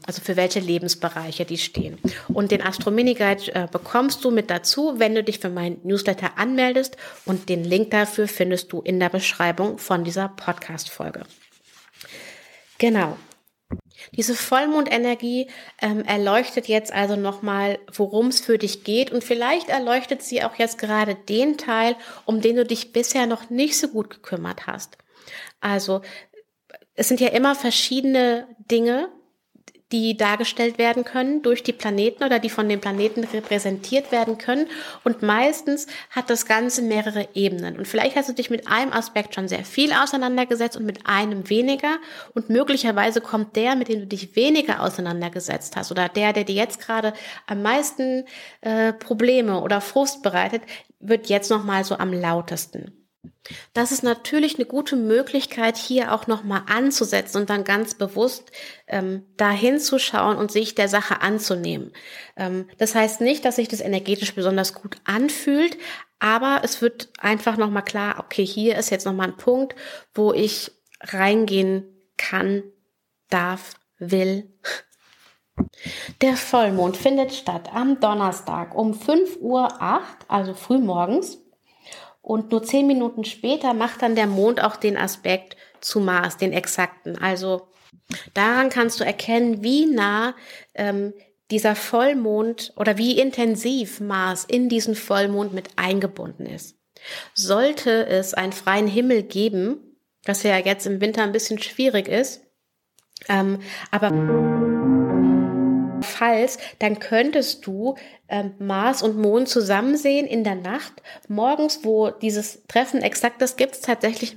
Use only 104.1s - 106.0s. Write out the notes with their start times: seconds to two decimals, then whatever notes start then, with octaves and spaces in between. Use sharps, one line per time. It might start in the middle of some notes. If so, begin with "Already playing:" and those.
Already playing: D#3
104.28 A#3
104.56 A#3
104.82 C3
105.09 F#3